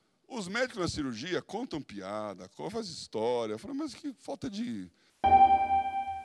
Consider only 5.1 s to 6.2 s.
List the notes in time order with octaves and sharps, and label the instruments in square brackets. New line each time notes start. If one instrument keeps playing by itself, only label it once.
[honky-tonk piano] G5